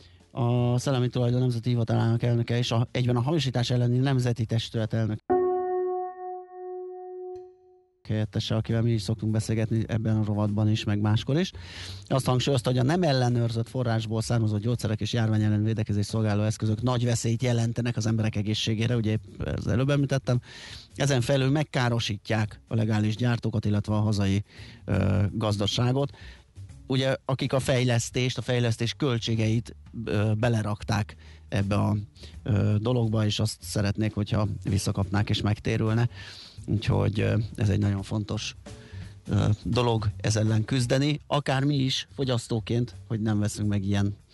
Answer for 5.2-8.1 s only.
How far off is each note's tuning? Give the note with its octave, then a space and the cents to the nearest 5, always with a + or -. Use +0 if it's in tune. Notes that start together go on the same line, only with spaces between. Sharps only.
F#4 -20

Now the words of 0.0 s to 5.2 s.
a Szellemi Tulajdon Nemzeti Hivatalának elnöke és a, egyben a hamisítás elleni nemzeti testület elnök